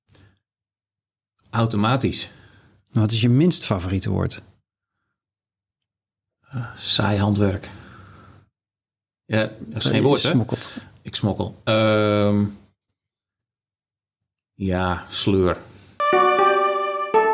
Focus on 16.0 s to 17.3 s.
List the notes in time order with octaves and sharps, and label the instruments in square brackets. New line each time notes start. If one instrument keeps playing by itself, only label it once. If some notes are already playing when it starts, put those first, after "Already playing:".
Already playing: [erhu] D5
[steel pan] F#4
G4
A4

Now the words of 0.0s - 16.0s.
Automatisch. Wat is je minst favoriete woord? Uh, saai handwerk. Ja, dat is geen woord, hè? Smokkelt. Ik smokkel. Uh, ja, sleur.